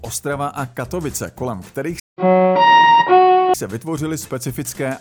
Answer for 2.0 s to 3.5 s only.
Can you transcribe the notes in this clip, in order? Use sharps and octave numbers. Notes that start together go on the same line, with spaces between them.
F#3
A#5
F#4